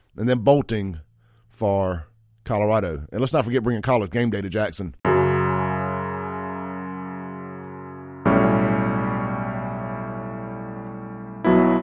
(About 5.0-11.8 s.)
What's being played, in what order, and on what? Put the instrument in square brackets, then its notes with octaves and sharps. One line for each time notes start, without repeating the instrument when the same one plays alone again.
[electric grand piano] F#2 C#3 F#3
B1 A2 G3 C#4
B1 B2 F#3 B3 E4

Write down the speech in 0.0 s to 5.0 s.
and then bolting for Colorado. And let's not forget bringing college game day to Jackson.